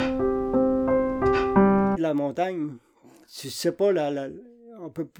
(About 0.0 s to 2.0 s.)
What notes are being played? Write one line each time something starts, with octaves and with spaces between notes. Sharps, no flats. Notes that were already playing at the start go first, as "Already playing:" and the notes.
Already playing: C4
G4
C4
C5
G4
G3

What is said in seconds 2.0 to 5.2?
de la montagne, tu sais pas, la, la- on peut,